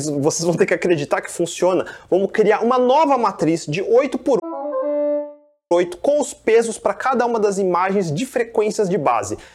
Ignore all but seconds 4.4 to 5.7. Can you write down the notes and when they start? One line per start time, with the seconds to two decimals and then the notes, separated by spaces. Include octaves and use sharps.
4.42 E4
4.52 C#4
4.62 D4
4.72 C5
4.82 D4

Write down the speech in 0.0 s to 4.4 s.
vocês vão ter que acreditar que funciona, vamos criar uma nova matriz de 8 por